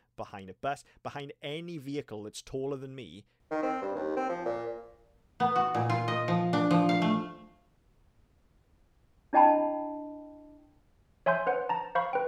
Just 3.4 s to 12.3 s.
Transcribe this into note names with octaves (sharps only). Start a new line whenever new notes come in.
D#3
C4
G2
D#2
C4
F3
A#2
B3
F#4
A#2
F4
D#5
F3
D4
F3
F5
A3
D4 E4 D#5 G5 A5 B5
C#5 E5 G#5 C6 G6
B4 C5 F#5
A5 A#5
C5 F5 B5 C#6
B4 G5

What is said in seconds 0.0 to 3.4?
behind a bus, behind any vehicle that's taller than me.